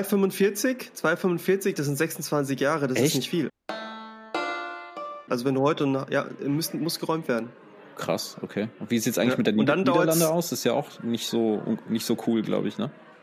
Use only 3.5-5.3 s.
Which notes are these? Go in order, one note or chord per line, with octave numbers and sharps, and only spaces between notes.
A3
D4 F4
D5